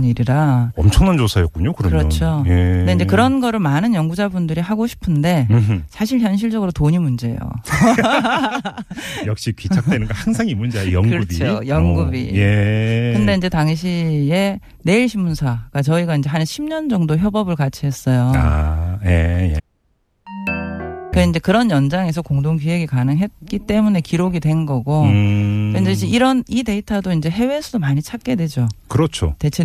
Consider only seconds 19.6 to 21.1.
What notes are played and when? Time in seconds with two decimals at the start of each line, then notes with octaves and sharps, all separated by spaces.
20.27 G3 A#5
20.47 E2 B3 D5 G6 E7
20.80 F#4 G4 F5 F#5